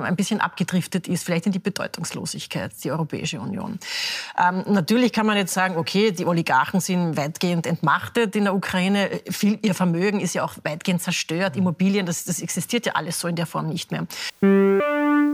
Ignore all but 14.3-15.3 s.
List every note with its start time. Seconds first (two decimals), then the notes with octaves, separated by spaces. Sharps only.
14.42 G3
14.80 D4